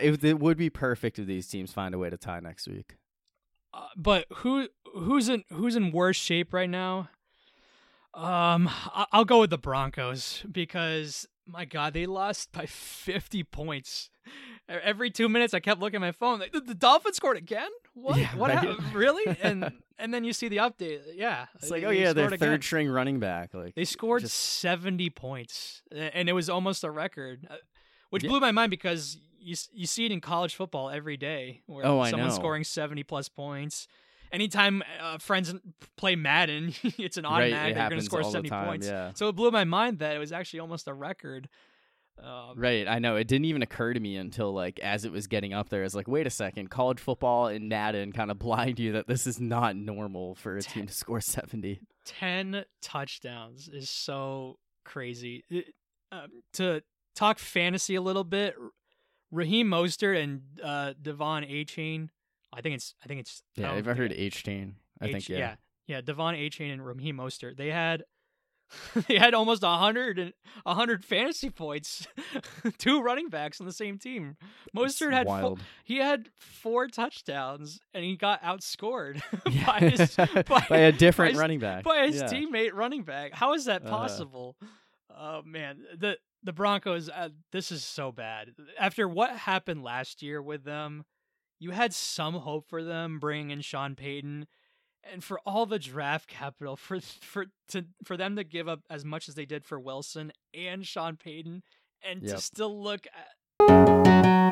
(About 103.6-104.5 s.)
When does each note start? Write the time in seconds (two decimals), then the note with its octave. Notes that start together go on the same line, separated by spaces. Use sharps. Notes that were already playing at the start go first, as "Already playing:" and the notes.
Already playing: G#4
103.68 F#2
103.87 F#2
104.05 F#3 F#4
104.23 F#3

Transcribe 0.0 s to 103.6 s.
It, it would be perfect if these teams find a way to tie next week. Uh, but who who's in who's in worse shape right now um, I'll go with the Broncos because my God, they lost by 50 points. Every two minutes, I kept looking at my phone. The, the Dolphins scored again. What? Yeah, what? Right? Really? And and then you see the update. Yeah, it's like, oh yeah, their third again. string running back. Like they scored just... 70 points, and it was almost a record, uh, which yeah. blew my mind because you you see it in college football every day, where oh, someone's scoring 70 plus points anytime uh, friends play Madden, it's an Right, automatic it that you're going to score 70 time, points. yeah. So it blew my mind that it was actually almost a record. Um, Right, I know. It didn't even occur to me until like as it was getting up there. It's like, wait a second, college football and Madden kind of blind you that this is not normal for a team to score seventy. 10 touchdowns is so crazy. It- um, to talk fantasy a little bit, Raheem Mostert and uh, De'Von Achane. I think it's. I think it's. Yeah, I've heard H Chain. I H- think yeah. yeah, yeah. De'Von H Chain and Raheem Mostert. They had. they had almost a hundred and a hundred fantasy points. Two running backs on the same team. Mostert It's had four, he had four touchdowns and he got outscored Yeah. by his by, by a different his- running back. by his Yeah. teammate running back. How is that Uh. possible? oh man, the the Broncos. Uh, this is so bad. After what happened last year with them, you had some hope for them bringing in Sean Payton, and for all the draft capital for for to for them to give up as much as they did for Wilson and Sean Payton, and Yep. to still look at